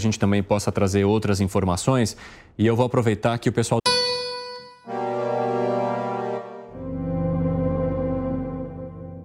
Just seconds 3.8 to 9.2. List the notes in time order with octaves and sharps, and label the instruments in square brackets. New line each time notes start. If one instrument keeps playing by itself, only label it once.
[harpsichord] B4
[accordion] B2 G3 A#3
[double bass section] F#1 A#2 E3 C4